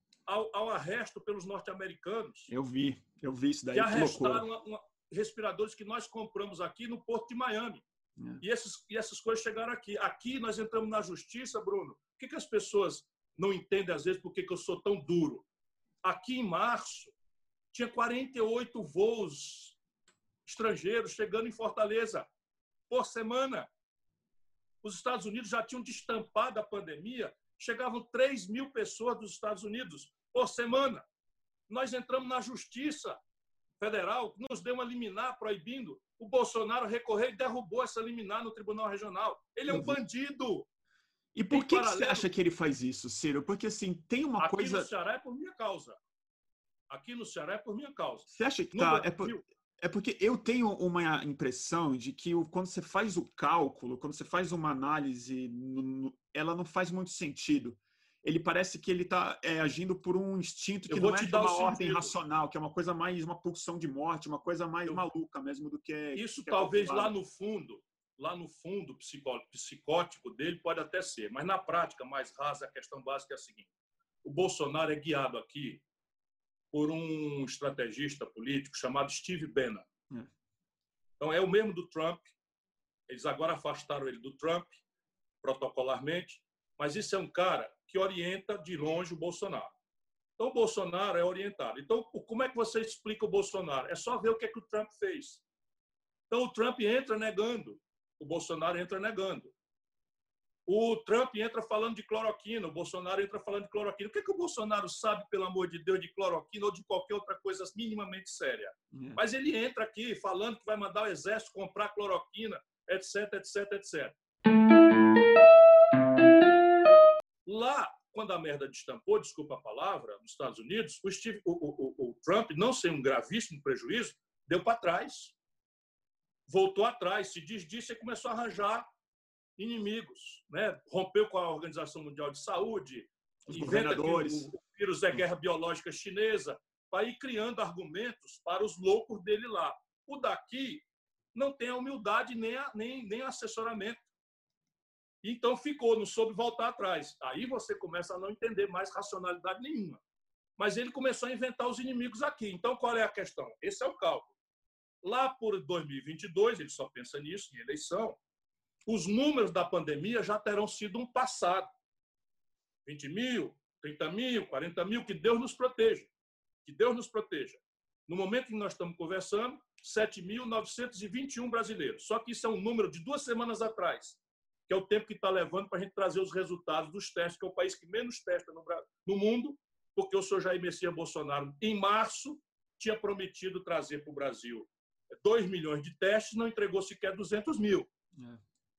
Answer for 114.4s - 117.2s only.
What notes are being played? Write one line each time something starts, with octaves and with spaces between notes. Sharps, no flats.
A3
E4
A2
A#4
E5
C3
E4
F4
D#5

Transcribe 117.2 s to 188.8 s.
Lá, quando a merda destampou, desculpa a palavra, nos Estados Unidos, o, Steve, o, o, o Trump, não sem um gravíssimo prejuízo, deu para trás. Voltou atrás, se desdisse e começou a arranjar inimigos. Né? Rompeu com a Organização Mundial de Saúde, os governadores. o vírus é guerra biológica chinesa, para ir criando argumentos para os loucos dele lá. O daqui não tem a humildade nem, a, nem, nem assessoramento. Então ficou, não soube voltar atrás. Aí você começa a não entender mais racionalidade nenhuma. Mas ele começou a inventar os inimigos aqui. Então qual é a questão? Esse é o cálculo. Lá por 2022, ele só pensa nisso, em eleição, os números da pandemia já terão sido um passado. 20 mil, 30 mil, 40 mil, que Deus nos proteja. Que Deus nos proteja. No momento em que nós estamos conversando, 7.921 brasileiros. Só que isso é um número de duas semanas atrás, que é o tempo que está levando para a gente trazer os resultados dos testes, que é o país que menos testa no, no mundo, porque o senhor Jair Messias Bolsonaro, em março, tinha prometido trazer para o Brasil 2 milhões de testes, não entregou sequer 200 mil. É.